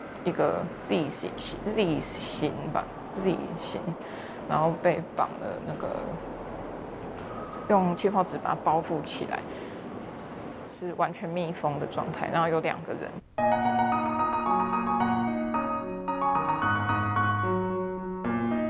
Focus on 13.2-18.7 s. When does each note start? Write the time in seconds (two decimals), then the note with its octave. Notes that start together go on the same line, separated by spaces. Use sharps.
13.38 A#2 D#5 G#5
13.52 F#5 A#5
13.65 A#2 F#5 A#5
13.79 F#5 A#5
13.92 D#4 A#5 D#6
14.06 A#5 D#6
14.19 A#2 A#5 D#6
14.33 A#5 D#6
14.46 F#3 G#5 C#6
14.60 A#5 D#6
14.73 A#2 A#5 D#6
14.87 G#5 C#6
15.00 A#2 F#5 A#5
15.27 D#4
15.54 C#4 A#5 D#6
15.81 F#3
16.08 C#4 A#5 D#6
16.21 G#5 C#6
16.35 D#3 A#5 D#6
16.49 A#5 D#6
16.62 G#2 C#6 F#6
16.75 C#6 F#6
16.89 G#2 A#5 D#6
17.16 G#2 C#6 F#6
17.43 F#3
17.70 F#3
17.97 F#3
18.24 A#2
18.51 D#4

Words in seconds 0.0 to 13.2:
一个 Z 型 Z 型吧 Z 型，然后被绑了那个用气泡纸把它包覆起来，是完全密封的状态，然后有两个人